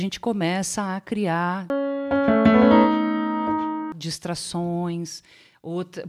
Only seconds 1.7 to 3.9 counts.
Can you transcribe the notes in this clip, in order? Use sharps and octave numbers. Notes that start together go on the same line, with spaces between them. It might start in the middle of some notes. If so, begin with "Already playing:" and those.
Already playing: C#4
C#4
A3
A3
B3
C#4
D#4
D#4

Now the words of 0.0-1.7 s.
gente começa a criar